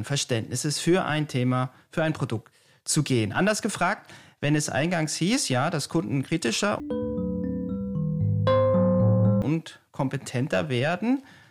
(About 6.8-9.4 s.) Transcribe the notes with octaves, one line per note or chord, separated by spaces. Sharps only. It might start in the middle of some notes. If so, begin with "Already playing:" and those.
Already playing: D4
A3 B4
F#3
C4
G3
D#3
G#2
B3 C5
F#3
A2
G3